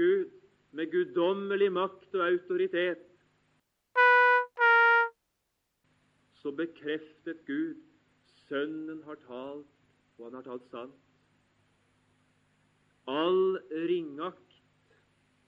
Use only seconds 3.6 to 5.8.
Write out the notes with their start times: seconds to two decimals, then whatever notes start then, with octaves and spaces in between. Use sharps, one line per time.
3.97 B4
4.60 A#4